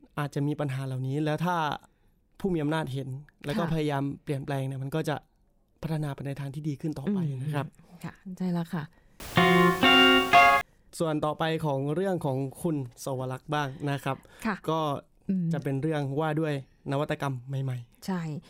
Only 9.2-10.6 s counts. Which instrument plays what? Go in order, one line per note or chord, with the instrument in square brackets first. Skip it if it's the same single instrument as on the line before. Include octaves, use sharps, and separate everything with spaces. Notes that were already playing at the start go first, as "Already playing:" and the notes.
[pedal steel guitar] F3 F4 F#4
C4 F#4 F5
[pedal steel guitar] G#4 C#5 [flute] F5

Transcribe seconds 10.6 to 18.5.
ส่วนต่อไปของเรื่องของคุณสวรักษ์บ้างนะครับค่ะก็อืมจะเป็นเรื่องว่าด้วยนวัตกรรมใหม่ใช่